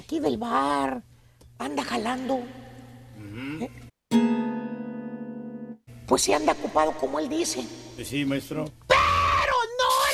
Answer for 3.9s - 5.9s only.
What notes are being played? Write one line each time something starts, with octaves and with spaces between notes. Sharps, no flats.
D2 A#3 B3 G#4 A5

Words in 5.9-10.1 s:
Pues sí anda ocupado como él dice. Sí, maestro.